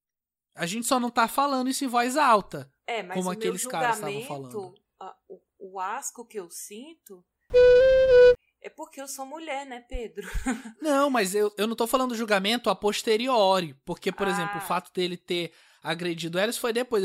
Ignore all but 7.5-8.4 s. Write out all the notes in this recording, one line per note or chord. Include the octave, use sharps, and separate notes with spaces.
B4
C5
C5
B4